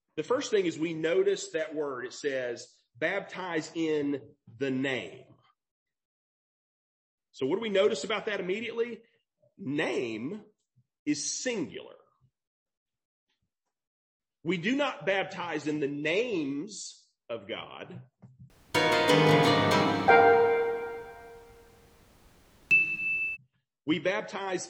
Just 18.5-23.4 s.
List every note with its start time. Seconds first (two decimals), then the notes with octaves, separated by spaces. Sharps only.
18.74 B3 D#4 F4 F#4 A#4 C#5
18.92 D#4 F4 B4 C5 D#5
19.08 D3 D#3 G3 G#3 B3 B4
19.27 A2 C#3 F3
19.43 F2 G#2 D4 D#4 F#4 D5
19.71 C#3 G3 C4 E4 G4 C5
20.08 A#4 F5 G5
22.71 E7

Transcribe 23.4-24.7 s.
We baptize